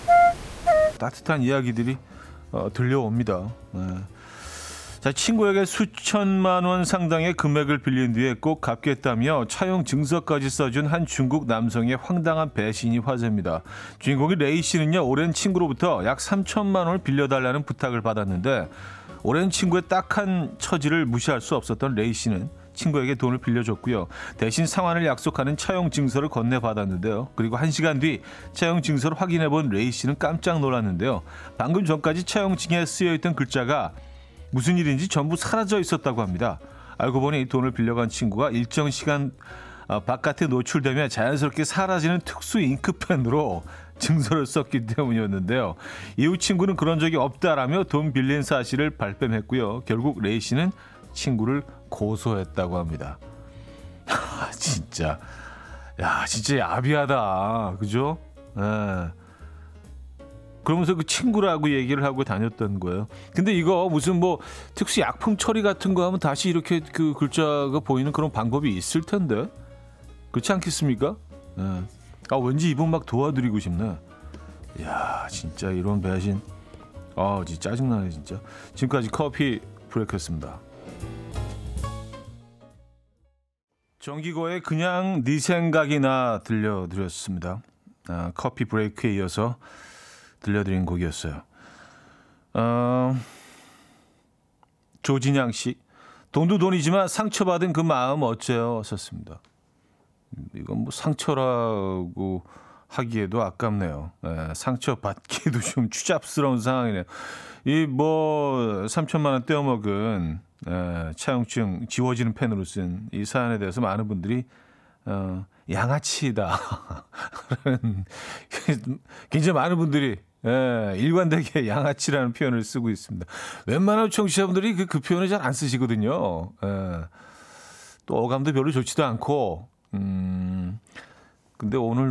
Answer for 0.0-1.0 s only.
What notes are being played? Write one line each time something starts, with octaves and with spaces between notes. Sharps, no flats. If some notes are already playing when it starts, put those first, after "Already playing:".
F5
F5
D#5